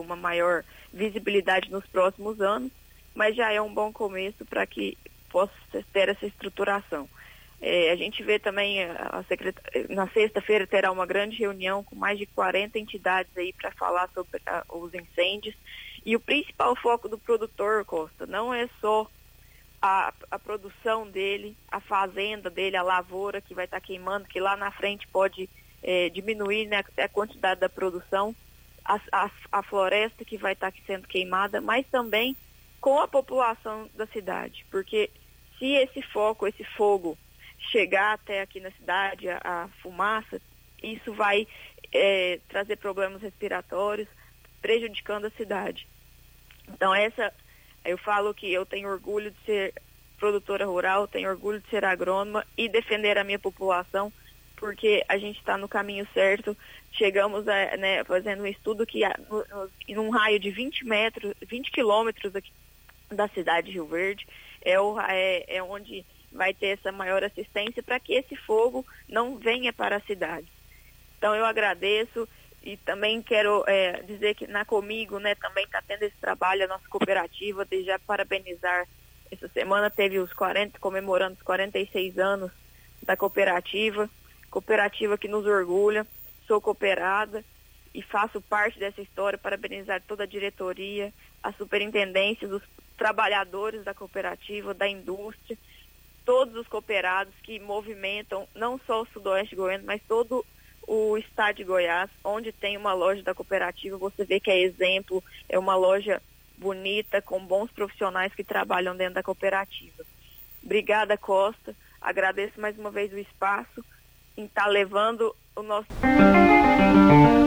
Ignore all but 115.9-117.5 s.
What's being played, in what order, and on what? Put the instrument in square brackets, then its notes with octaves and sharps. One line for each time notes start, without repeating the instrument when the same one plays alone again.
[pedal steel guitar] C4 [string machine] D4
[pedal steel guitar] G3
F4
G#4
C4
G3
[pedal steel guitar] G3 [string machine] D4
[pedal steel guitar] D3
A#3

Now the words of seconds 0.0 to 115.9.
uma maior visibilidade nos próximos anos, mas já é um bom começo para que possa ter essa estruturação. É, a gente vê também a, a na sexta-feira terá uma grande reunião com mais de 40 entidades aí para falar sobre a, os incêndios. E o principal foco do produtor, Costa, não é só a, a produção dele, a fazenda dele, a lavoura que vai estar tá queimando, que lá na frente pode é, diminuir né, a quantidade da produção, a, a, a floresta que vai estar tá sendo queimada, mas também com a população da cidade, porque se esse foco, esse fogo chegar até aqui na cidade, a, a fumaça, isso vai é, trazer problemas respiratórios, prejudicando a cidade. Então essa, eu falo que eu tenho orgulho de ser produtora rural, tenho orgulho de ser agrônoma e defender a minha população, porque a gente está no caminho certo. Chegamos a, né, fazendo um estudo que em um raio de 20 metros, 20 quilômetros aqui da cidade de Rio Verde, é, o, é, é onde vai ter essa maior assistência para que esse fogo não venha para a cidade. Então eu agradeço e também quero é, dizer que na Comigo, né, também está tendo esse trabalho, a nossa cooperativa, de já parabenizar. Essa semana teve os 40, comemorando os 46 anos da cooperativa, cooperativa que nos orgulha, sou cooperada e faço parte dessa história, parabenizar toda a diretoria, a superintendência, os trabalhadores da cooperativa, da indústria, todos os cooperados que movimentam não só o sudoeste goiano, mas todo o estado de Goiás, onde tem uma loja da cooperativa, você vê que é exemplo, é uma loja bonita, com bons profissionais que trabalham dentro da cooperativa. Obrigada, Costa. Agradeço mais uma vez o espaço em estar tá levando o nosso